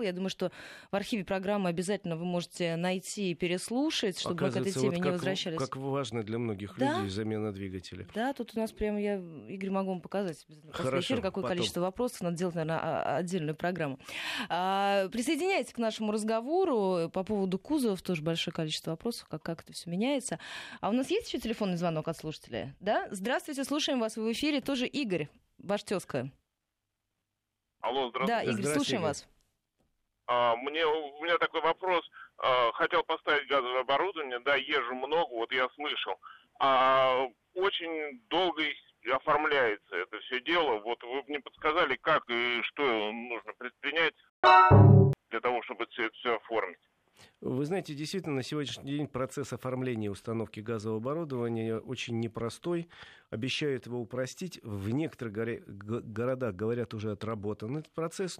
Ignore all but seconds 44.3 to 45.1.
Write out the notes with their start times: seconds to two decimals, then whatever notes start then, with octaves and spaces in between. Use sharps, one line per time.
44.44 F#4 D#5 F#5 A#5 E6
44.71 G#2 C#3 F#3 G3